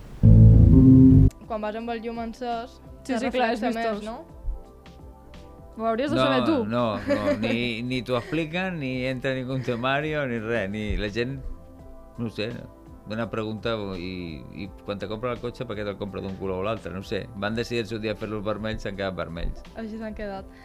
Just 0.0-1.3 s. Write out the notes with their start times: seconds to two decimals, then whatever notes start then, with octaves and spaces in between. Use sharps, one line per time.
0.23 A1
0.53 E2
0.73 C3
1.10 G1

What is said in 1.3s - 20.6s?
quan vas amb el llum encès, Sí, sí, clar, és vistós. més, no? Ho hauries de no, saber tu. No, no, ni, ni t'ho expliquen, ni entra ningú temario, ni res, ni la gent, no ho sé, d'una pregunta i, i quan te compra el cotxe per què te'l compra d'un color o l'altre, no sé. Van decidir el seu dia fer-los vermells, s'han quedat vermells. Així s'han quedat.